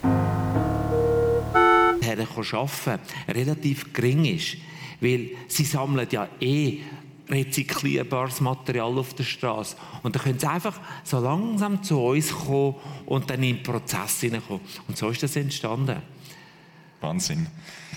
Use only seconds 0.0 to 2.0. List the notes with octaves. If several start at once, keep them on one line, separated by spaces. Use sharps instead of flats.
G#1 F2 G#2
D1 D#4
A#4
F4 A4 F#5